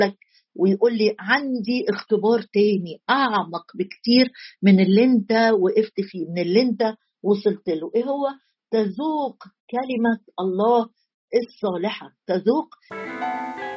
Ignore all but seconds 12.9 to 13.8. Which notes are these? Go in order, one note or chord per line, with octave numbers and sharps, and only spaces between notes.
G3 E4 A4
B3 C4 E4
F#5 A5
G4 C5 G#5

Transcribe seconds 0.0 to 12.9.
لك ويقول لي عندي اختبار تاني أعمق بكتير من اللي أنت وقفت فيه من اللي أنت وصلت له إيه هو؟ تذوق كلمة الله الصالحة تذوق